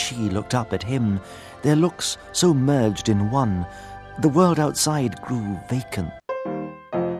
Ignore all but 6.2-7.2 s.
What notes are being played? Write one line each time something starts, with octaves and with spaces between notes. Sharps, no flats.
C5
D#2 D#3 G3
F1 F2 F3 D#5